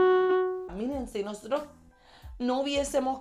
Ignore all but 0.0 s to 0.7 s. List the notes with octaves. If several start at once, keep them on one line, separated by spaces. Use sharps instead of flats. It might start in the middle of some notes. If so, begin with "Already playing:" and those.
Already playing: F#4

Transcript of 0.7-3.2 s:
Miren, si nosotros no hubiésemos